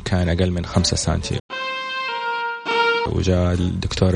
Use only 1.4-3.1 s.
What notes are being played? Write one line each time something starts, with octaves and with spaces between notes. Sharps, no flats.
C5
A#4
A#4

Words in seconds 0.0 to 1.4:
كان أقل من 5 سنتي